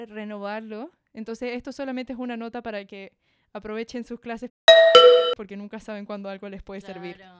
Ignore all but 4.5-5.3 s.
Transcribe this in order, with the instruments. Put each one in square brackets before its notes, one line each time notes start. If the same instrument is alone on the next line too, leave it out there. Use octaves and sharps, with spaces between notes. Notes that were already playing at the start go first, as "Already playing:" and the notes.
[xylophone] E5
B4